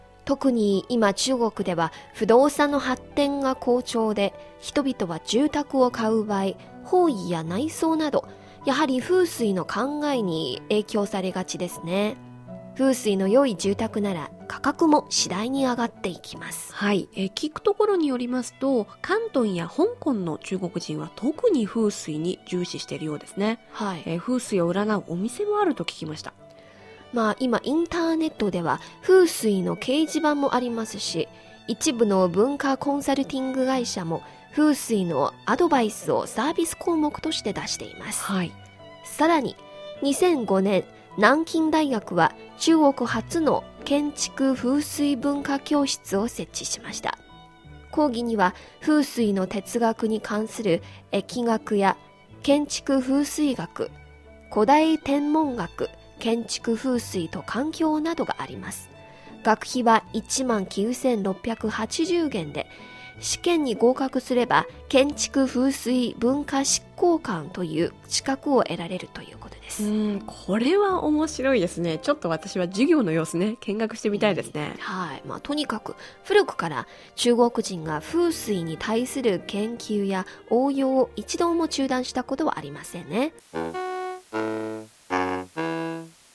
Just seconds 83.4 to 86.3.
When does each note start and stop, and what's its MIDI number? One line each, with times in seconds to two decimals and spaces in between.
83.54 83.69 40
83.74 84.15 66
84.34 84.81 45
85.11 85.40 42
85.57 86.07 52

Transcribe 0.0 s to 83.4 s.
特に今中国では不動産の発展が好調で人々は住宅を買う場合方位や内装などやはり風水の考えに影響されがちですね風水の良い住宅なら価格も次第に上がっていきます。はい、えー聞くところによりますと広東や香港の中国人は特に風水に重視しているようですね、はい。えー風水を占うお店もあると聞きました。まあ今インターネットでは風水の掲示板もありますし一部の文化コンサルティング会社も風水のアドバイスをサービス項目として出しています。はい。さらに 2005年 南京大学は中国初の建築風水文化教室を設置しました。講義には風水の哲学に関する疫学や建築風水学古代天文学建築風水と環境などがあります。学費は1万9680元で 試験に合格すれば建築風水文化執行官という資格を得られるということですうんこれは面白いですねちょっと私は授業の様子ね見学してみたいですね、はい。まあ、とにかく古くから中国人が風水に対する研究や応用を一度も中断したことはありませんね。